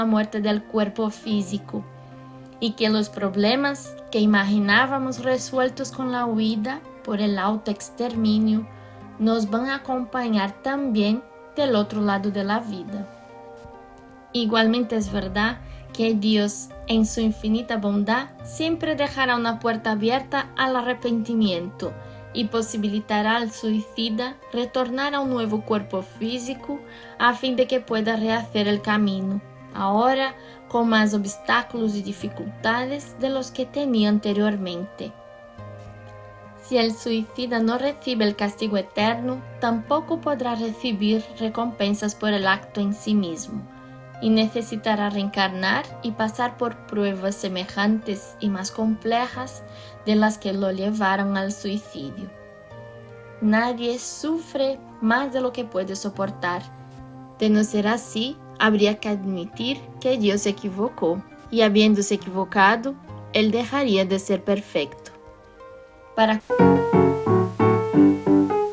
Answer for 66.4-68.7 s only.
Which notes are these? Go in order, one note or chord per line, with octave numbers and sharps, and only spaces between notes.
B4
F#2 C#3 F#3 A#4
A#4
F#2 C#3 F#3 A4
A2 F#3
A2 F#3 A4
G2 D3 G3
G2 D3 G3
G#4